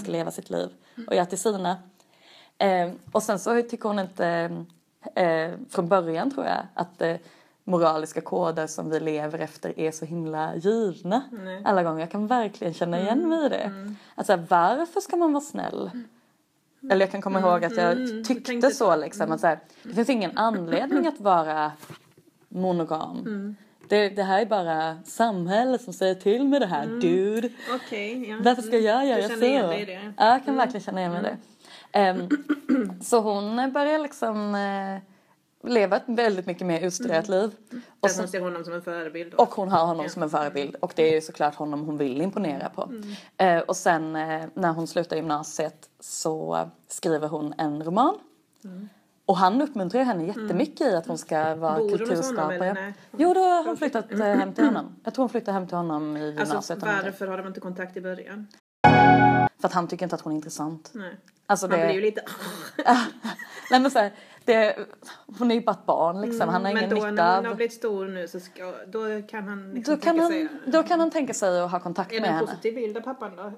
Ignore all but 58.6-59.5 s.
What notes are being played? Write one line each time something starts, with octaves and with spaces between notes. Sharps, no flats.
E2 B2 G#3 C#4 F#4 F#5 G#5